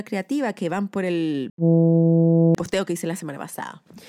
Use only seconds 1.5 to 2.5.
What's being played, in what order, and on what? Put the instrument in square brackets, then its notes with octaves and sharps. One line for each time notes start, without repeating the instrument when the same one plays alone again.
[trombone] E3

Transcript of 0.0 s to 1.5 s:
creativa que van por el